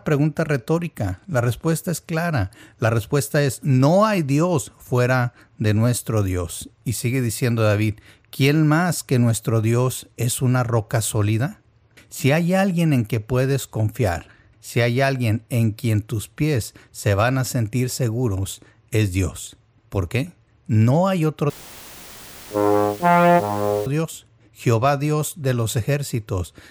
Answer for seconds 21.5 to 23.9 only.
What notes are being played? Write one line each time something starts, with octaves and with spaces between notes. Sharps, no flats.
G#2
F3
G#2